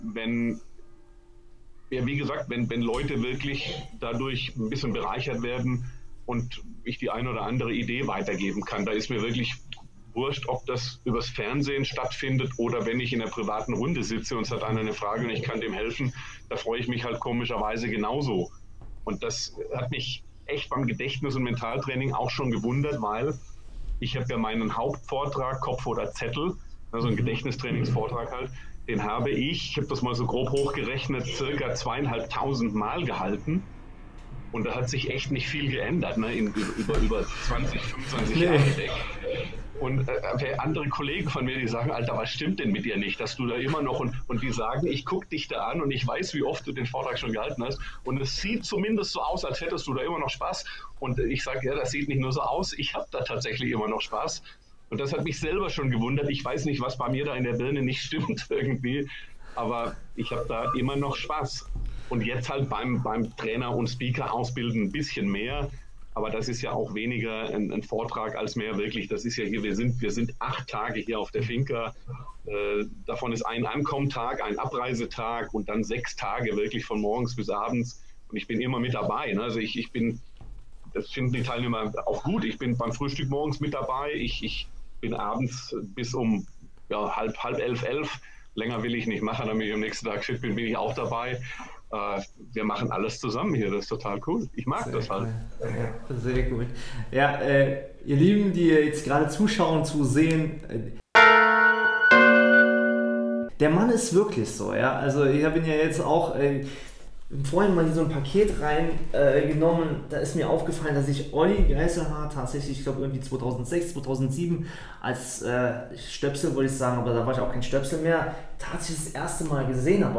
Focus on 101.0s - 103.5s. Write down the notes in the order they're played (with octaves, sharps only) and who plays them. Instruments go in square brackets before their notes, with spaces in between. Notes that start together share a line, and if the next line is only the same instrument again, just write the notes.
[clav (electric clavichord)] A3 A#4 F5 [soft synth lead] F#6
[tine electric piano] A#3 F#4 D5 [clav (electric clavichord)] C5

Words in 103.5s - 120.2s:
der Mann ist wirklich so. Ja, also ich habe ihn ja jetzt auch. Äh, vorhin mal so ein Paket reingenommen. Äh, da ist mir aufgefallen, dass ich Olli Geiselhardt tatsächlich, ich glaube irgendwie 2006, 2007 als äh, Stöpsel wollte ich sagen, aber da war ich auch kein Stöpsel mehr, tatsächlich das erste Mal gesehen habe,